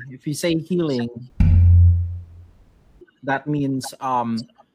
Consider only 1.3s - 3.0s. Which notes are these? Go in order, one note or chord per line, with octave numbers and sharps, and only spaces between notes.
F2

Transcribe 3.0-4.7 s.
that means um